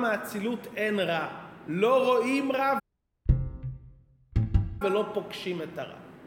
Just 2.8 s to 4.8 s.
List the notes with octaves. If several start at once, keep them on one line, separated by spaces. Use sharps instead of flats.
C3
A2
G2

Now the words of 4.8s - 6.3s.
ולא פוגשים את הרע.